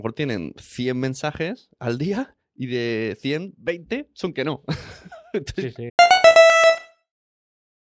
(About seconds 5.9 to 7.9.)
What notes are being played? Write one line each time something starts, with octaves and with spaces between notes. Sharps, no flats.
F5
F#5
E5
E5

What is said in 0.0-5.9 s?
mejor tienen 100 mensajes al día y de 100, 20 son que no. Entonces, Sí, sí.